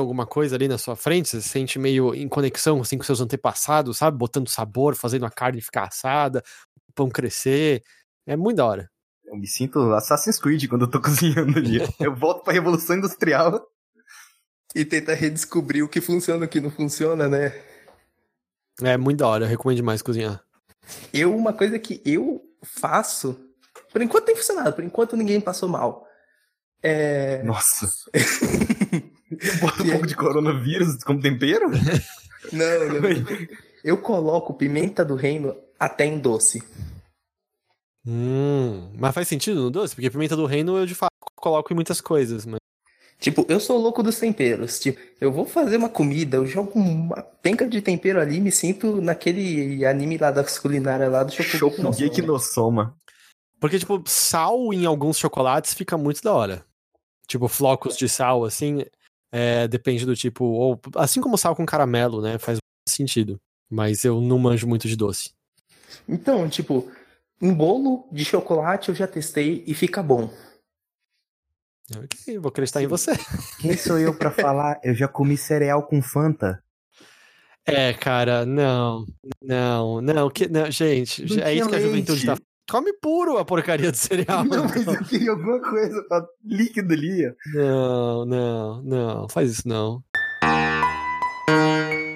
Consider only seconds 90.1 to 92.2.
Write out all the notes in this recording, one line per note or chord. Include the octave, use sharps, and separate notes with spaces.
A6
D#2
B5
B5
D#3
C#7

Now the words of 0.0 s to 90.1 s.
alguma coisa ali na sua frente? Você se sente meio em conexão assim, com seus antepassados, sabe? Botando sabor, fazendo a carne ficar assada, o pão crescer. É muito da hora. Eu me sinto Assassin's Creed quando eu tô cozinhando ali. eu volto pra Revolução Industrial. E tenta redescobrir o que funciona e o que não funciona, né? É muito da hora, eu recomendo demais cozinhar. Eu, uma coisa que eu faço, por enquanto tem funcionado, por enquanto ninguém passou mal. É... Nossa. Bota um pouco de coronavírus como tempero? Não, não. Eu coloco pimenta do reino até em doce. Hum, mas faz sentido no doce? Porque pimenta do reino eu de fato coloco em muitas coisas, mas. Tipo, eu sou louco dos temperos. Tipo, eu vou fazer uma comida, eu jogo uma penca de tempero ali, me sinto naquele anime lá das culinárias lá do Shokugeki no Soma. Porque, tipo, sal em alguns chocolates fica muito da hora. Tipo, flocos de sal, assim, é, depende do tipo. Ou, assim como sal com caramelo, né? Faz sentido. Mas eu não manjo muito de doce. Então, tipo, um bolo de chocolate eu já testei e fica bom. Ok, vou acreditar em você. Quem sou eu para falar? Eu já comi cereal com Fanta. É, cara, não, não, não, que, não gente, não é isso que a juventude tá. Come puro a porcaria do cereal. Não, mas eu queria alguma coisa pra líquido ali. Não, não, não, faz isso não.